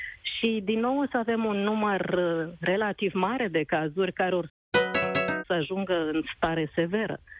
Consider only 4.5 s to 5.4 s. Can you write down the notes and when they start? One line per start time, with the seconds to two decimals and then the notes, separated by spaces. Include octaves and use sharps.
4.74 F#3 B4 D#5
4.94 C#5 E5
5.02 F#3
5.15 C#5 E5
5.28 D#4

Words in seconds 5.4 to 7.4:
să ajungă în stare severă